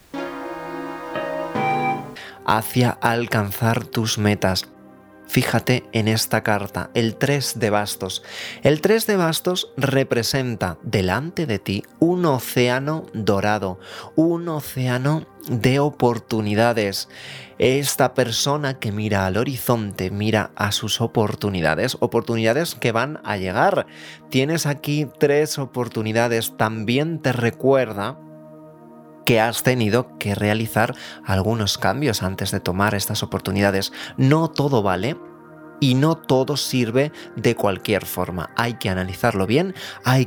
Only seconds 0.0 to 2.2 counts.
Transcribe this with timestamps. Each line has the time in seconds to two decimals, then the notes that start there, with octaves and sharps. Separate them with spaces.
0.14 E3 C#4 D#4 F4
1.15 C#5 D#5 D#6
1.55 B2 D3 G#3 B3 F4 G#4 G5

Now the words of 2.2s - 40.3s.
hacia alcanzar tus metas. Fíjate en esta carta, el 3 de bastos. El 3 de bastos representa delante de ti un océano dorado, un océano de oportunidades. Esta persona que mira al horizonte, mira a sus oportunidades, oportunidades que van a llegar. Tienes aquí tres oportunidades, también te recuerda que has tenido que realizar algunos cambios antes de tomar estas oportunidades. No todo vale y no todo sirve de cualquier forma. Hay que analizarlo bien, hay